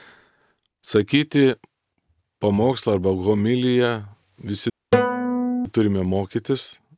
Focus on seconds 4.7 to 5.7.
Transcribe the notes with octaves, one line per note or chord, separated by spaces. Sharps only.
B3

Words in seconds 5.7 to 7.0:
turime mokytis